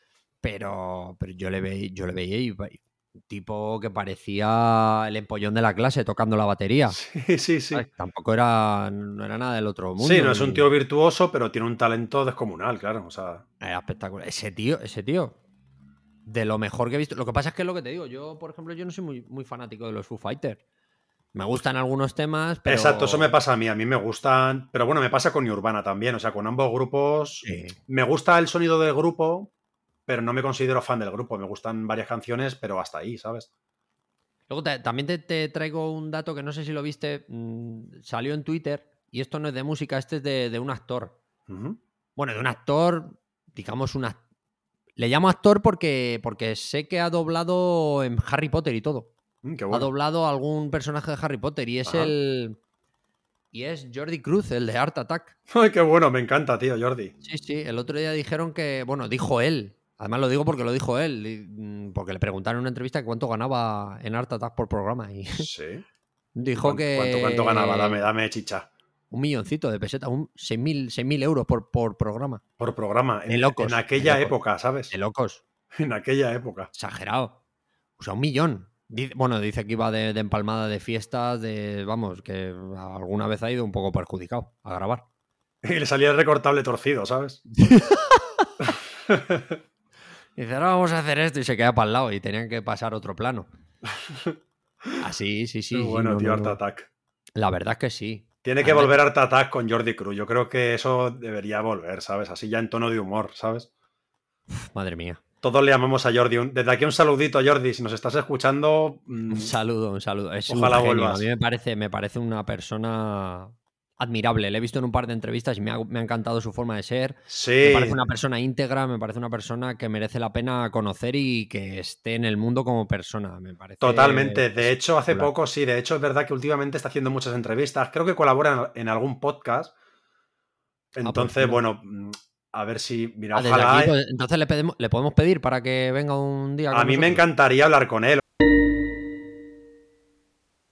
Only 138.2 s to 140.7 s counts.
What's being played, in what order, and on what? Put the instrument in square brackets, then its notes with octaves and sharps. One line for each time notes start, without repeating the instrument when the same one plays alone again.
[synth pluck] G#1 D4 A#4 A#6 B6